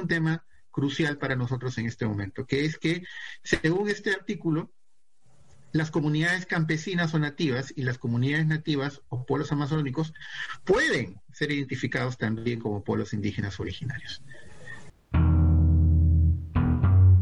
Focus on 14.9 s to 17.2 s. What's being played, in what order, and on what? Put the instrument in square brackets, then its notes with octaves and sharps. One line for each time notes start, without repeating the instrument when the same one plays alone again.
[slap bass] E2 B2 D#3
E1 D#2 B3
F#2